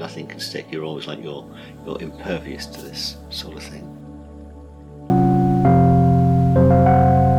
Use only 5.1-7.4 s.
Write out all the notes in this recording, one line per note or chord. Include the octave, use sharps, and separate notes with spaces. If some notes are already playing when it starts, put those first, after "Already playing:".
Already playing: C3 F#3 C#4 F4 F#5
F2 C3 F3 F5
F2 C3 F#3 C5
F5
F#5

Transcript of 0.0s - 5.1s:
nothing can stick. You're always like you're, you're impervious to this sort of thing.